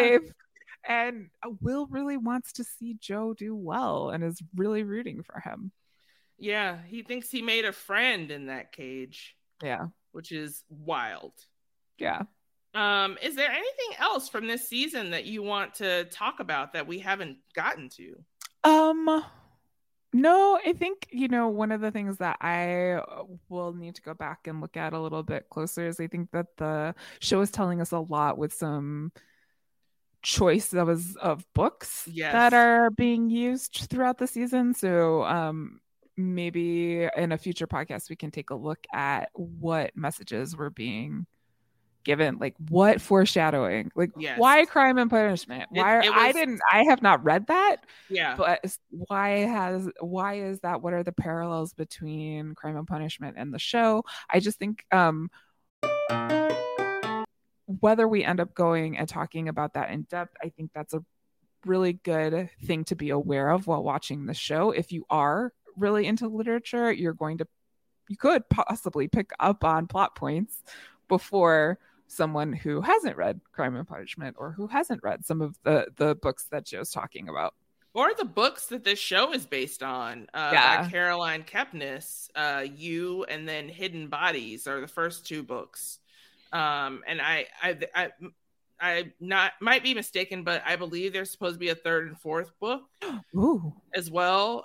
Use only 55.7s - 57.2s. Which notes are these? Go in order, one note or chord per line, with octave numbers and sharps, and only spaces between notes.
D5
A#2
D#4
B4
G4
A3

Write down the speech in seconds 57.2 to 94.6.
whether we end up going and talking about that in depth i think that's a really good thing to be aware of while watching the show. If you are really into literature you're going to you could possibly pick up on plot points before someone who hasn't read Crime and Punishment or who hasn't read some of the the books that Joe's talking about. Or the books that this show is based on. Uh, yeah. by Caroline Kepnes, uh, You and then Hidden Bodies are the first two books. Um, and I, I, I, I not might be mistaken, but I believe there's supposed to be a third and fourth book Ooh. as well.